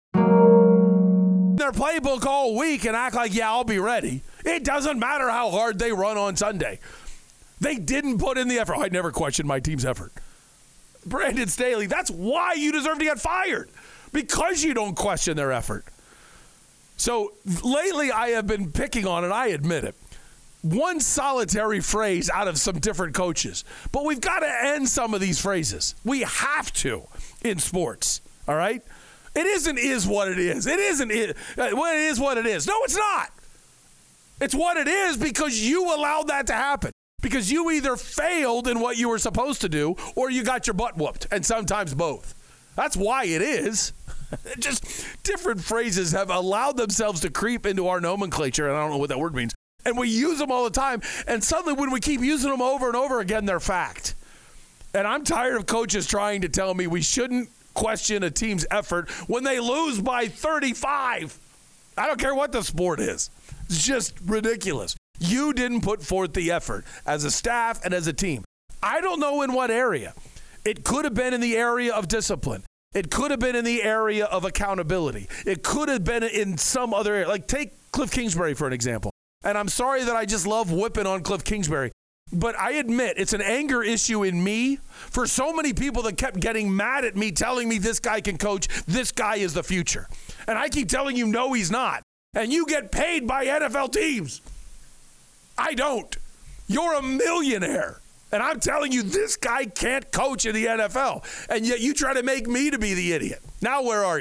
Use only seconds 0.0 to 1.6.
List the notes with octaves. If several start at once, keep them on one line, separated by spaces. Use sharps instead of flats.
F#3 G#3 A#3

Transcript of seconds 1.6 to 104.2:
their playbook all week and act like, yeah, I'll be ready, it doesn't matter how hard they run on Sunday. They didn't put in the effort. I never questioned my team's effort. Brandon Staley, that's why you deserve to get fired because you don't question their effort. So lately, I have been picking on it, I admit it. One solitary phrase out of some different coaches. But we've got to end some of these phrases. We have to in sports, all right? It isn't is what it is. It isn't it, uh, well, it is what it is. No, it's not. It's what it is because you allowed that to happen. Because you either failed in what you were supposed to do or you got your butt whooped, and sometimes both. That's why it is. Just different phrases have allowed themselves to creep into our nomenclature, and I don't know what that word means. And we use them all the time, and suddenly when we keep using them over and over again, they're fact. And I'm tired of coaches trying to tell me we shouldn't question a team's effort when they lose by 35. I don't care what the sport is. It's just ridiculous. You didn't put forth the effort as a staff and as a team. I don't know in what area. It could have been in the area of discipline. It could have been in the area of accountability. It could have been in some other area. Like take Cliff Kingsbury for an example. And I'm sorry that I just love whipping on Cliff Kingsbury. But I admit it's an anger issue in me for so many people that kept getting mad at me, telling me this guy can coach, this guy is the future. And I keep telling you, no, he's not. And you get paid by NFL teams. I don't. You're a millionaire. And I'm telling you, this guy can't coach in the NFL. And yet you try to make me to be the idiot. Now, where are